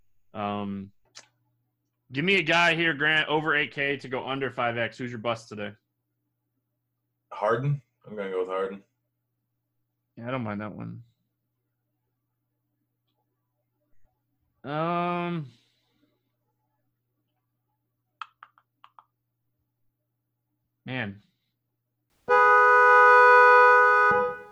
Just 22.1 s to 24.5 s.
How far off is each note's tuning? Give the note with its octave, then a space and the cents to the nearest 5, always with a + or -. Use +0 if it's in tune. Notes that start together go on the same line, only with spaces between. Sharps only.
G#4 +0 B4 +0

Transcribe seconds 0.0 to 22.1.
um, give me a guy here, Grant, over 8K to go under 5X. Who's your bust today? Harden. I'm gonna go with Harden. Yeah, I don't mind that one. Um, Man,